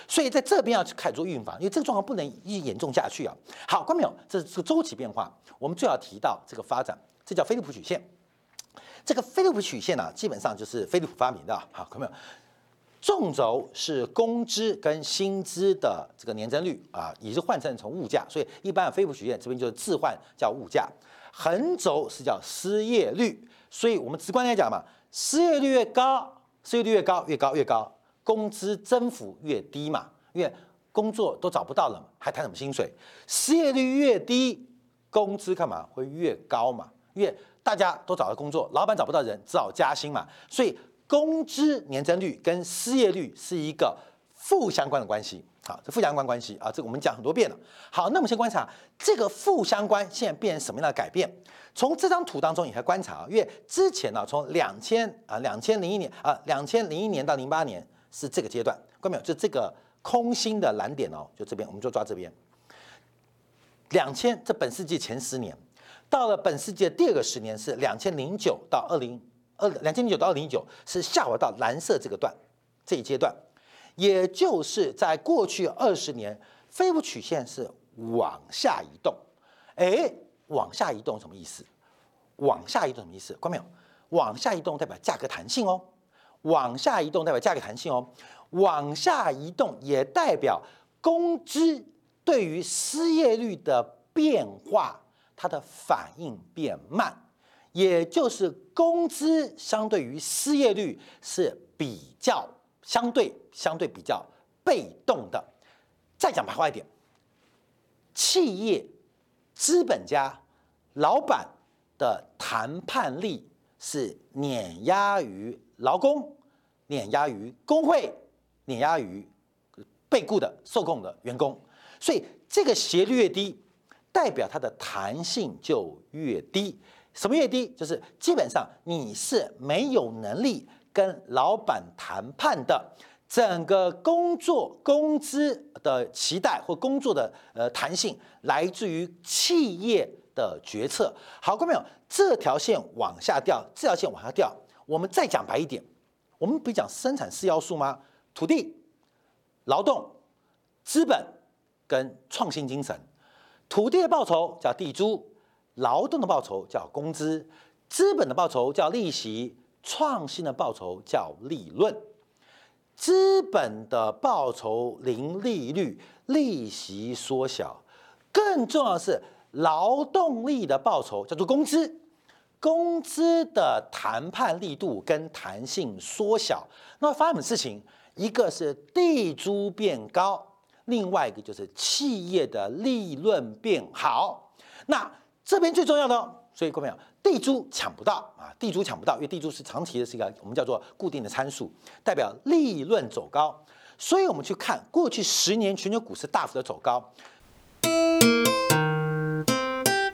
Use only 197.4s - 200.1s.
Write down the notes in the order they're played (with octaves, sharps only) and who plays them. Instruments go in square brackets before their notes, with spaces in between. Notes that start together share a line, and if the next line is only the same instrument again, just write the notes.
[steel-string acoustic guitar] E4
A#3
C5
D#3
C4
G4